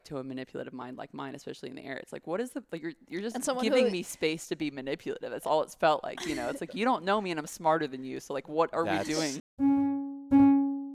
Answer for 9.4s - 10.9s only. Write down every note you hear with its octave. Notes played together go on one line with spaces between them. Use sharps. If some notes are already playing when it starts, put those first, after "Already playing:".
C#4
C#4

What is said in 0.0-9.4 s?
to a manipulative mind like mine especially in the air it's like what is the like you're, you're just giving who- me space to be manipulative that's all it's felt like you know it's like you don't know me and i'm smarter than you so like what are we doing